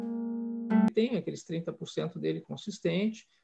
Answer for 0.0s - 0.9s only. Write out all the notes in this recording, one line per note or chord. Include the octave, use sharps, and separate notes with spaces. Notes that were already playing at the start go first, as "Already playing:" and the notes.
Already playing: G#3 A#3
G3 A3